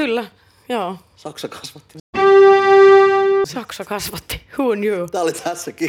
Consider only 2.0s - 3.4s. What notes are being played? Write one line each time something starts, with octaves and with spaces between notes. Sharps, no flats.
G4